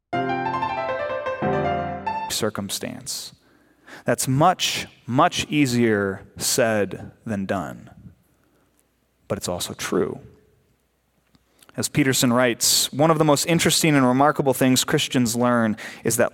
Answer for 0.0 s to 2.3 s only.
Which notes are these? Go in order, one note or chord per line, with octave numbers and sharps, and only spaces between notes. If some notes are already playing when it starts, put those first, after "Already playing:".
C3 F3 C4 F5
G5
A5
C6
A5
G5
E5
C5
D5
C5
C5
F2 D3 G3 C4 C5
D5
F5
A5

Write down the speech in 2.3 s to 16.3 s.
circumstance. That's much, much easier said than done but it's also true. As Peterson writes, one of the most interesting and remarkable things Christians learn is that